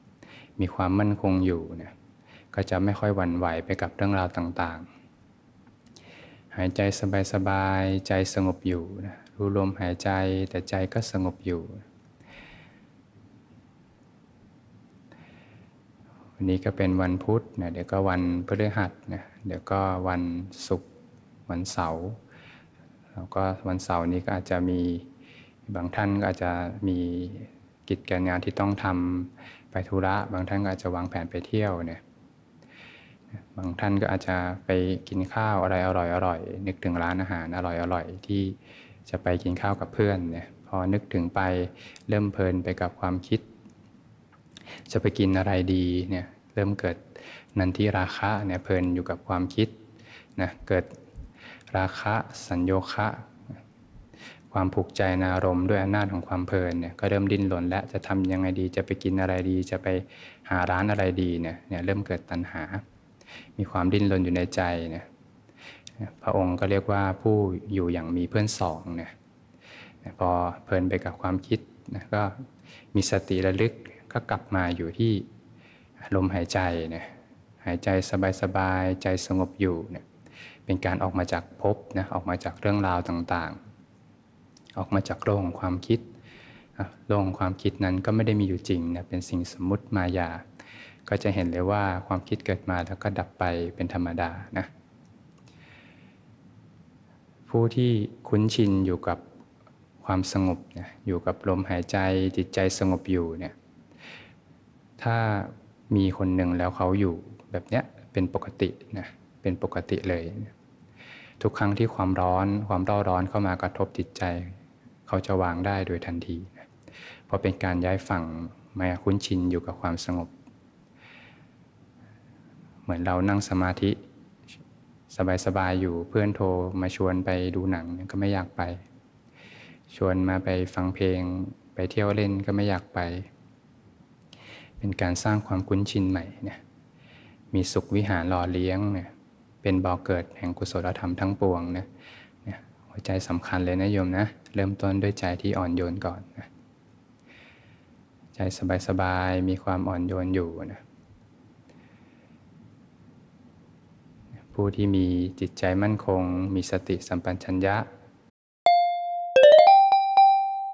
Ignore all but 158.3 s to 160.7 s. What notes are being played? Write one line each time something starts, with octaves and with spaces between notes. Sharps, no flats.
F5
C5
D5
D#5
F5
G5
G5
G5